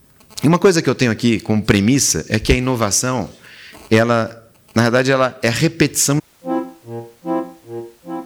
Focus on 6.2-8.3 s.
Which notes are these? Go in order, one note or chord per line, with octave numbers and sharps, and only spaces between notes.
F3 C4 E4
A#2
F3 C4 E4
A#2
F3 C4 E4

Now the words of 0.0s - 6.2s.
E uma coisa que eu tenho aqui como premissa é que a inovação, ela, na verdade, ela é a repetição